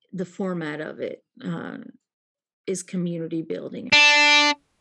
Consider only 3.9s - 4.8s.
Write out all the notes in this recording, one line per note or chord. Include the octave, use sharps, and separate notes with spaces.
D4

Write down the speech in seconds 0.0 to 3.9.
the format of it uh, is community building.